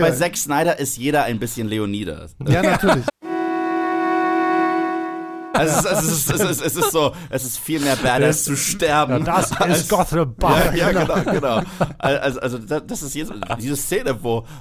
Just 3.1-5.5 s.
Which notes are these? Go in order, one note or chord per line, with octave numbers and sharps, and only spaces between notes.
E4 F#4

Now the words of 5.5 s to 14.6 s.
Also es, ist, es, ist, es, ist, es ist so, es ist viel mehr Badass zu sterben. Das als- ist Gotham Ja, ja, genau, genau. Also, also das, das ist jetzt diese Szene, wo,